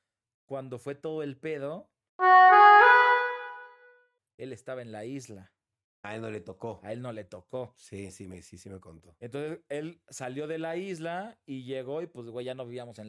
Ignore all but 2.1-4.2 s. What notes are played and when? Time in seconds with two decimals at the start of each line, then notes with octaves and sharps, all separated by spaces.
2.21 F#4
2.51 G#4
2.81 B4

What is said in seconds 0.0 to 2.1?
cuando fue todo el pedo,